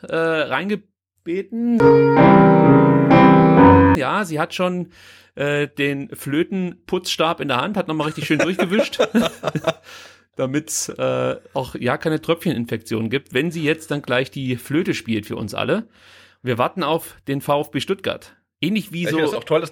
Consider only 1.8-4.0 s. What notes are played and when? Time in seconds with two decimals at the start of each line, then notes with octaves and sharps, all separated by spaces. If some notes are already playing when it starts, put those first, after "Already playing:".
Already playing: C#3 A#4
2.17 E3 G3 C4
2.64 C#3
3.10 E3 G3 C4
3.57 F#2 B4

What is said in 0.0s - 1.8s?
äh, reingebeten.